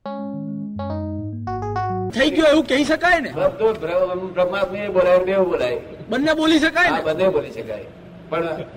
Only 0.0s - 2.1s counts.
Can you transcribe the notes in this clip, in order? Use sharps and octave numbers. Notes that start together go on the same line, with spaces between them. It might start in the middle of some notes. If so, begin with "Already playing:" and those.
G#3 C#4
G#3
D#3
G#3
G#3
F#2 C#4
F#2 D#4
F#2
G#2
A#3
G#1 F#4
G#2 G#4
G#2 F#4
F#3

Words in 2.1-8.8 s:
થઈ ગયો એવું કહી શકાય ને? બ્રહ્માત્મા બોલાય બે બોલાય. બંને બોલી શકાય ને? બધે બોલી શકાય. પણ